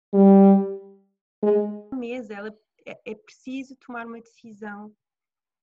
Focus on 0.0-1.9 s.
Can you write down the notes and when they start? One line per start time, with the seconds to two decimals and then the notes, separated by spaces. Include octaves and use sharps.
0.14 G3
1.43 G#3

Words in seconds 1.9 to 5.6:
mesa, ela é, é preciso tomar uma decisão